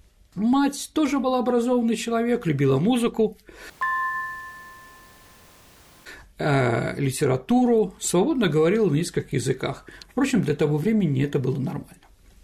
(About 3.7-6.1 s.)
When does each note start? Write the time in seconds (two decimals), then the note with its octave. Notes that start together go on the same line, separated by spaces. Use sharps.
3.81 C6 A6